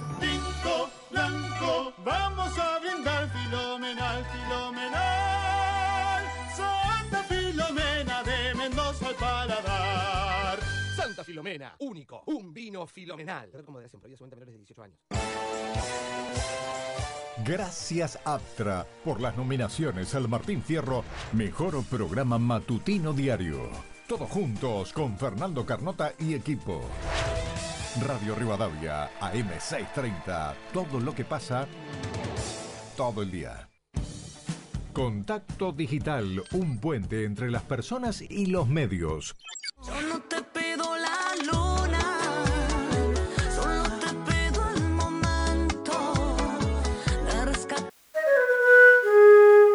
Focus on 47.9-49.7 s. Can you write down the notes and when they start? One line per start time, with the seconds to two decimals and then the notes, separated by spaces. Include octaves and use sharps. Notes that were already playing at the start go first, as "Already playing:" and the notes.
48.15 D#5
48.26 C#5
48.37 B4
48.48 B4
48.59 B4
49.03 G#4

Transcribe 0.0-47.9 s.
Tinto blanco, vamos a brindar filomenal, filomenal. Filomena, único, un vino filomenal. Como de siempre, obviamente menores de 18 años. Gracias Aptra por las nominaciones al Martín Fierro Mejor Programa Matutino Diario. Todos juntos con Fernando Carnota y equipo. Radio Rivadavia, AM630. Todo lo que pasa, todo el día. Contacto Digital, un puente entre las personas y los medios. Yo no te pido la luna,